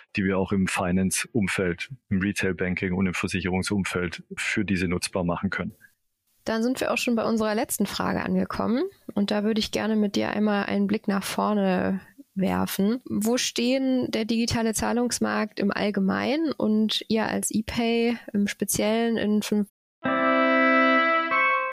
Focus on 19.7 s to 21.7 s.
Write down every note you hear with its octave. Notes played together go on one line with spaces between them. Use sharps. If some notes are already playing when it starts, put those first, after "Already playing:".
C4 E4 D5
C5 C#6